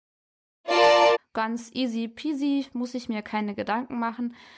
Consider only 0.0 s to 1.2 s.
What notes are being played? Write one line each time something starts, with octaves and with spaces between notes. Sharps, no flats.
F4 A#4 D5 A5